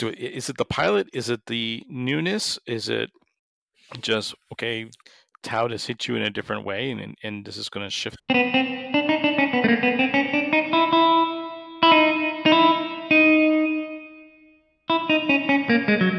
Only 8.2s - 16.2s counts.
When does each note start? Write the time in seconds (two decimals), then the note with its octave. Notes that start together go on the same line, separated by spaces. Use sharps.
8.30 C4
8.34 B3
8.54 C4
8.94 D4
9.09 D#4
9.24 D4
9.38 C#4
9.53 B3
9.64 A3
9.68 A#3
9.83 B3
9.99 C4
10.14 C#4
10.33 D4
10.53 D#4
10.73 E4
10.93 E4
11.83 E4
11.92 D#4
12.46 D#4
12.52 E4
13.11 D#4
14.90 E4
15.09 D#4
15.29 C#4
15.49 C#4
15.69 A#3
15.88 G#3
16.01 F#3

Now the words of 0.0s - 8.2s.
to it, is it the pilot? Is it the newness? Is it just okay? Tau has hit you in a different way, and and this is going to shift